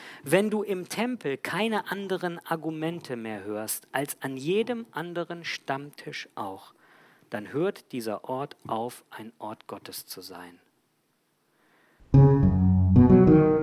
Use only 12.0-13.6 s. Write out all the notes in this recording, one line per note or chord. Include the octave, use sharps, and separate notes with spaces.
C#3
F#2
B2
F#3
D#3